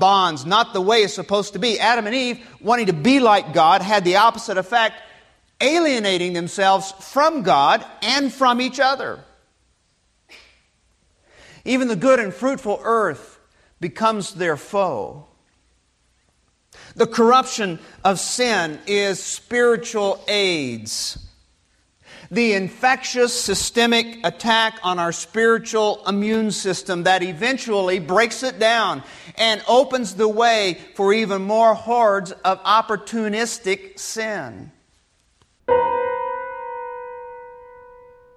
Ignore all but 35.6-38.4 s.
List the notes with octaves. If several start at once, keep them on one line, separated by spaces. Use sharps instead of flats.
B4 C5 A#5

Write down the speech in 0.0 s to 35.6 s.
bonds, not the way it's supposed to be. Adam and Eve, wanting to be like God, had the opposite effect, alienating themselves from God and from each other. Even the good and fruitful earth becomes their foe. The corruption of sin is spiritual AIDS. The infectious systemic attack on our spiritual immune system that eventually breaks it down and opens the way for even more hordes of opportunistic sin.